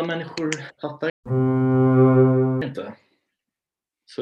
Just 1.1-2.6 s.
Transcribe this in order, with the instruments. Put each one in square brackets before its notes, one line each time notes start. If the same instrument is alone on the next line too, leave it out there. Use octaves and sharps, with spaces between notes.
[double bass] C3